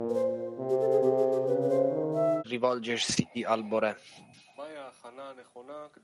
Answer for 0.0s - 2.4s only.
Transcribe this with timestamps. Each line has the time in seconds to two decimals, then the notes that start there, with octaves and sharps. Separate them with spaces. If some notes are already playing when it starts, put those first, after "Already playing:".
Already playing: A#2
0.09 B4
0.14 C5
0.58 C3
0.69 G4
0.80 A4
0.92 G#4
1.03 C3 G4
1.18 G#4
1.32 G4
1.47 C#3 B4
1.62 B4
1.69 C5
1.91 D#3
2.13 E5